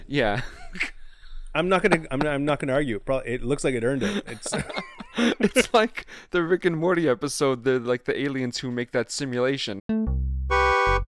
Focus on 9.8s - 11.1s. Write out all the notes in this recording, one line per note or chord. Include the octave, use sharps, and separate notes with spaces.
A3
C2
G4 B4 C#6
F#1